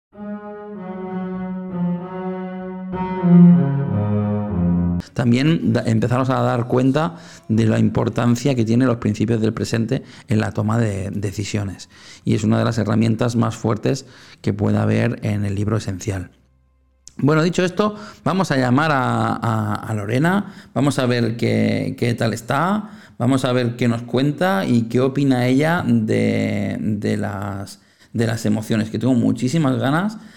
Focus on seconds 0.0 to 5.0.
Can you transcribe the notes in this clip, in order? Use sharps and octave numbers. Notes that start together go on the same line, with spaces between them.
G#3
F#3
F#3
F3
F#3
F#3
F3
C#3
G#2
F2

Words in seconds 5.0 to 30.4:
También empezamos a dar cuenta de la importancia que tienen los principios del presente en la toma de decisiones. Y es una de las herramientas más fuertes que puede haber en el libro esencial. Bueno, dicho esto, vamos a llamar a, Lorena, vamos a ver qué, qué tal está Vamos a ver qué nos cuenta y qué opina ella de, las, de las emociones, que tengo muchísimas ganas